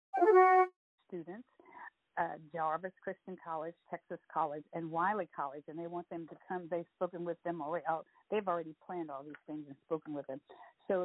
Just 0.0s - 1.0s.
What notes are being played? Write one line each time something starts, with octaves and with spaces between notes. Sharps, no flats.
G5
F4
A4
F#4